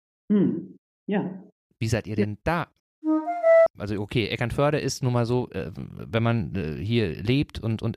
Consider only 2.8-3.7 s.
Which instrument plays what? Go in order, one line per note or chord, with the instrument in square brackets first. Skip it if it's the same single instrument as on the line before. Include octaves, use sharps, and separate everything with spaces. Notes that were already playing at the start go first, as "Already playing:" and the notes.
[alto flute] D#4
F5
E5